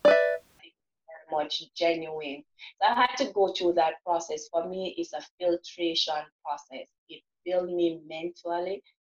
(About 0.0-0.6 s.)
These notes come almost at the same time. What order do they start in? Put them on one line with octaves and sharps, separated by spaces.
D5 B4 E5